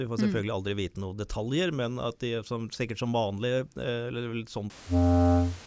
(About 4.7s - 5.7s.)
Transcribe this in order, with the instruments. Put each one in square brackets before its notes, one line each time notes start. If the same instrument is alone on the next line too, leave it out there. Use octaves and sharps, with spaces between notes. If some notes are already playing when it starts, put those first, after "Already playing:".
[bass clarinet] F2